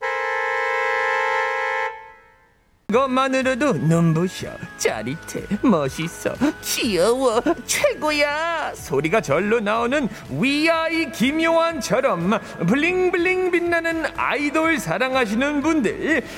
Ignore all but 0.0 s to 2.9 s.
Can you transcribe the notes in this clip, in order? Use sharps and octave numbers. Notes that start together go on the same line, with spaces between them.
A4 A#4 C5 G#5 A5 B5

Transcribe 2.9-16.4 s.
것만으로도 눈부셔, 짜릿해, 멋있어, 귀여워, 최고야. 소리가 절로 나오는 위아이 김요한처럼 블링블링 빛나는 아이돌 사랑하시는 분들